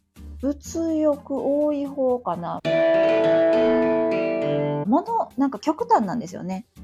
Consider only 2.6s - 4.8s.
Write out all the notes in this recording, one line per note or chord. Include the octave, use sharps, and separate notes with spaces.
E3 D5
G3
A4
B4
E3
B3 A4
E3
G3
D3